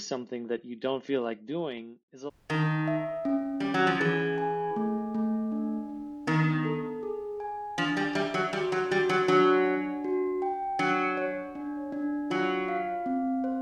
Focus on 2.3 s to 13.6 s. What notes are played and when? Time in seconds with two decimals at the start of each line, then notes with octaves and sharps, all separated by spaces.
2.50 D#3 D#4
2.88 E5
3.25 C#4
3.60 G3 C#4
3.74 F#3
3.87 F3
4.00 E3 G#4
4.38 G#5
4.76 A3
5.15 A3
5.52 D4
5.89 D4
6.27 D#3 B3
6.65 A4
7.03 G#4
7.40 G#5
7.78 F3 D4
7.97 G3
8.15 G3 E5
8.34 F#3
8.53 G3 F#4
8.72 F#3
8.91 G3 F#4
9.09 F#3
9.28 F#3 D4
9.66 D4
10.04 F#4
10.42 G5
10.79 F#3 D4
11.17 C#5
11.55 D4
11.92 D4
12.30 F#3 F4
12.68 F5
13.06 C4
13.44 C5